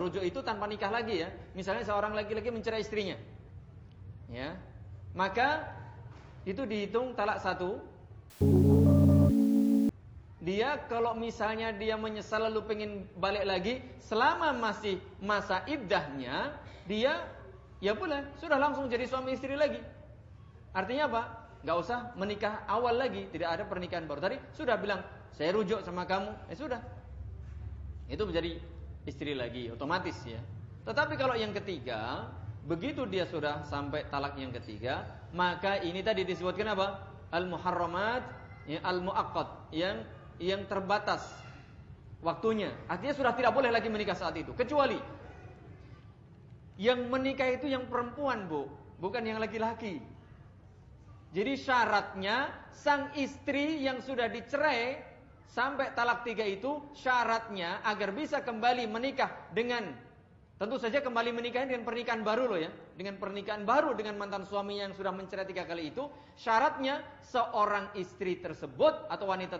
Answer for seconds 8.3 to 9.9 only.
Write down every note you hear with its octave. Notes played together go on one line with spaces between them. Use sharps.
F#2 D3 G#3 C#4 G#4
F#4
G#4
A4
D5
D5
A3 C#4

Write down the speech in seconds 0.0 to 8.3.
rujuk itu tanpa nikah lagi ya. Misalnya seorang laki-laki mencerai istrinya. Ya. Maka itu dihitung talak satu.